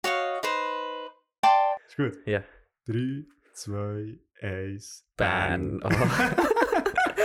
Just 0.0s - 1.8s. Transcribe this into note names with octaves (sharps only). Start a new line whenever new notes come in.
F#4 C#5 D#5 F5
D#4 B4 C5
D5 G5 A5 C6